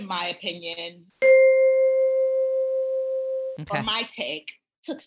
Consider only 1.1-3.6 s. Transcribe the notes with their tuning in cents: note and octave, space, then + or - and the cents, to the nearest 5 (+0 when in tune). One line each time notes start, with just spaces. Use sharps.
C5 +10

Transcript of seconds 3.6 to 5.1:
Okay. or my take, Took's